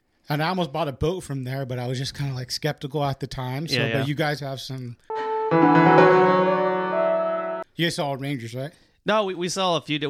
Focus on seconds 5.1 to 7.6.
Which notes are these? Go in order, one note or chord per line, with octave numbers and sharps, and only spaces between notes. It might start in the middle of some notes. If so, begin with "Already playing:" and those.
Already playing: A4
E3 B4
D3
E3
F#3
F#3 C#5
D5
E5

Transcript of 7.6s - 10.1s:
You guys saw Rangers, right? no, we, we sell a few.